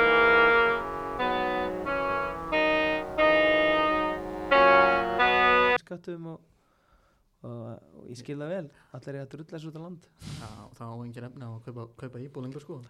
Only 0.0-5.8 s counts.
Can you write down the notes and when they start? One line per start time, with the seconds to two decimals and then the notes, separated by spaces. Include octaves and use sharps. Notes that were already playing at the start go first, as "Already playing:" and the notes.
Already playing: G#2 E3 A#3
0.51 F#2 C#3 E3
1.18 G#2 F#3 B3
1.85 F#2 E3 C#4
2.52 F#2 D#3 F#3 D#4
3.18 F#2 C#3 E3 D#4
3.86 G#2 F#3
4.52 A#2 F#3 C#4
5.19 B2 F#3 B3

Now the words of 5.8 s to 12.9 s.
í skattum og, og, og ég skil það vel. Allir er að drulla þessu út af land. Já, þá á engin efni að kaupa, kaupa íbúlingur sko.